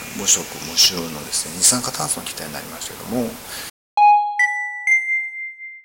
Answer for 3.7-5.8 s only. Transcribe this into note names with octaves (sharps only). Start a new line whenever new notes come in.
G#5
B6
C7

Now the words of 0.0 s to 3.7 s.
無色無臭のですね二酸化炭素の気体になりますけども、